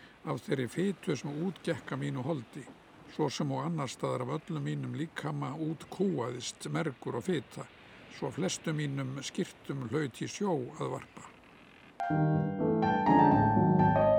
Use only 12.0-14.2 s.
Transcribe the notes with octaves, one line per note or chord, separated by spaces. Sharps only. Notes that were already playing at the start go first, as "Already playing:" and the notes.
Already playing: F5 G5
D#3 G3
G2
E3 A3
G2 G5 A5
D3 F3 G#3 C#4 G#5 A#5
G5 A5
A1 G5 A5
G#2 D#3 F#3
G#1 G5 A5
C#5 D#5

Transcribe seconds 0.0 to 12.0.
af þeirri fytu sem útgekka mínu holdi, svo sem og annar staðar af öllum mínum líkama út kúaðist mergur og fyta, svo flestu mínum skirtum hlaut í sjó að varpa.